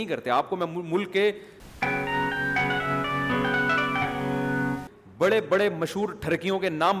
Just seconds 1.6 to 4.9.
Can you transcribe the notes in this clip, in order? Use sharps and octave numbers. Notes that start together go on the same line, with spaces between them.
C#3 F#3 B3 G5
A#5
G5
C#3 F#3 B3 F#5
F#5
E5
D5
C#3 F#3 B3
G5
F#5
E5
D5
G5
C#3 F#3 B3 F#5